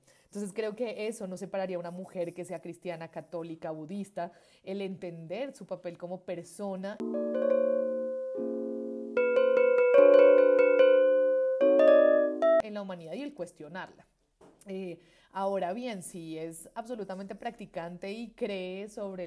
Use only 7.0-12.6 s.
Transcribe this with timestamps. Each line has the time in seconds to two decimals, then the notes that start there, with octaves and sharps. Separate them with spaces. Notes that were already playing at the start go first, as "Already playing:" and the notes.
Already playing: A#3 D#4 F#4 A4
7.14 D5
7.35 C5
7.42 C#5
7.50 C5
8.35 A#3 C#4 F4 G#4
9.17 B4
9.36 C5
9.57 B4
9.78 B4
9.94 C#5
9.98 D4 F#4 A4 C5
10.14 C5
10.19 B4
10.38 C5
10.59 B4
10.79 C5
11.60 C4 D#4 F#4 A4 C#5
11.79 D#5
11.88 D5
12.42 E5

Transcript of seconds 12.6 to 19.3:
en la humanidad y el cuestionarla. Eh, ahora bien, si es absolutamente practicante y cree sobre